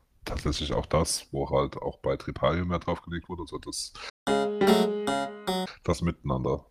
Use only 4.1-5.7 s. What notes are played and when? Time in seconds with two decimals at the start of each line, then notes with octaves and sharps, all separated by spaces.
4.27 C#3 G#3
4.61 G3
4.67 F#3 G#3 A3
5.08 C#3
5.48 F#3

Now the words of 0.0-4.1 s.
tatsächlich auch das, wo halt auch bei Tripalium mehr drauf gelegt wurde, also das,